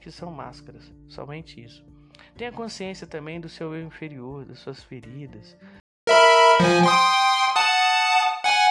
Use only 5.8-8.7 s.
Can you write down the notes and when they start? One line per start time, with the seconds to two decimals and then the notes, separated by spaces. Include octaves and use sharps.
6.07 A#4 E5 B5
6.60 F3 G#5
6.83 G5 C6 D#6
7.56 F#5 A5 D#6
8.44 F#5 G#5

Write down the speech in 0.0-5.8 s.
que são máscaras, somente isso. Tenha consciência também do seu eu inferior, das suas feridas,